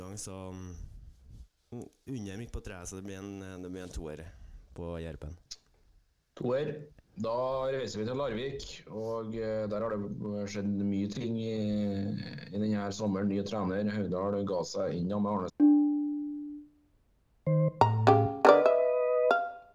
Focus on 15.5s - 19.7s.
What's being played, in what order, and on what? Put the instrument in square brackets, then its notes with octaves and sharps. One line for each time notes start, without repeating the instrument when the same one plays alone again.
[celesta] D4
[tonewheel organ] D#3 C5
[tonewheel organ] A2 [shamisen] A#5
[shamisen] C#3 G4
[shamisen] D3 A#4 D5 [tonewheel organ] B4 D#5
[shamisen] E5
F5